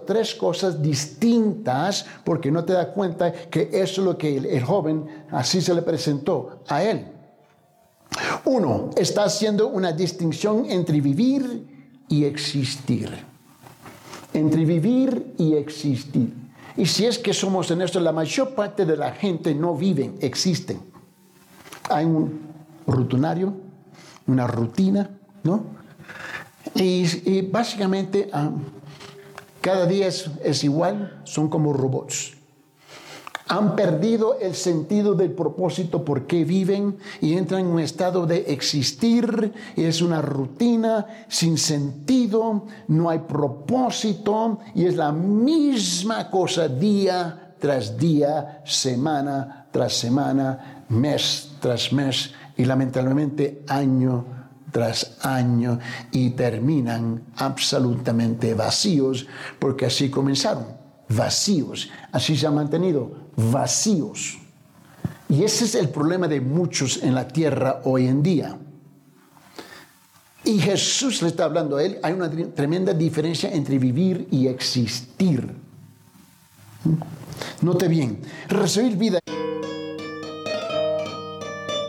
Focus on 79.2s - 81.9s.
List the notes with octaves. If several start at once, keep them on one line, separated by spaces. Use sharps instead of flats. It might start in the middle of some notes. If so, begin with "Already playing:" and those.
G2 D#3 B4
C#5
D5
D#5
D#5
F5
E5
G2 D#3 D#5
D5
D#5
D5
D5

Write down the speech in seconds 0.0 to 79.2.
tres cosas distintas porque no te das cuenta que eso es lo que el, joven así se le presentó a él. Uno, está haciendo una distinción entre vivir y existir. Entre vivir y existir. Y si es que somos en esto, la mayor parte de la gente no viven, existen. Hay un rutinario, una rutina, ¿no? Y, básicamente ah, cada día es igual, son como robots. Han perdido el sentido del propósito por qué viven y entran en un estado de existir y es una rutina sin sentido, no hay propósito y es la misma cosa día tras día, semana tras semana, mes tras mes y lamentablemente año tras año y terminan absolutamente vacíos porque así comenzaron vacíos. Así se han mantenido vacíos. Y ese es el problema de muchos en la tierra hoy en día. Y Jesús le está hablando a él. Hay una tremenda diferencia entre vivir y existir. Note bien, recibir vida